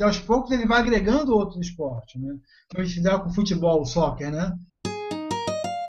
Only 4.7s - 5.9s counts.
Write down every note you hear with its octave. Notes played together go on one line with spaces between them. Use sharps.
G#4
D#4
A#4
D#5
F5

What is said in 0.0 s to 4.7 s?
Aos poucos ele vai agregando outros esportes, né? Como eles fizeram com o futebol, o soccer, né?